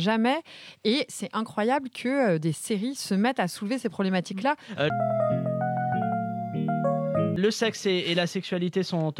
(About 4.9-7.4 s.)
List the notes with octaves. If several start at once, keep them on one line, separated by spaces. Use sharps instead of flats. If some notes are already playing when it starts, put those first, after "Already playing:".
Already playing: B2 G#3 F5
E5
E5
D#5
C3 F3 A3
D#5
F#5
F#5
A#2 F#3 A3 F#5
F5
F5
D#3 G3 A#3
F5
C#5
A2 E3 G#3 D#5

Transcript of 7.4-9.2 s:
le sexe et, et la sexualité sont